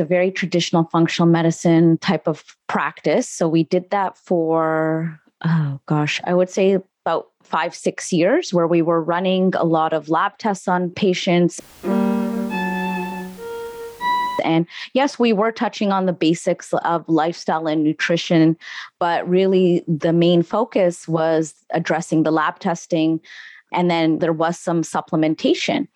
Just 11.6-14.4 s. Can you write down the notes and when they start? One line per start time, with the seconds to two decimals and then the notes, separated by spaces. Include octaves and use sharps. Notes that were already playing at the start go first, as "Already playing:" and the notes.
11.83 G3 A#3
12.51 F#3 A5
13.39 A#4
14.01 B5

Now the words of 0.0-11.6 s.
a very traditional functional medicine type of practice. So we did that for, oh gosh, I would say about five, six years where we were running a lot of lab tests on patients.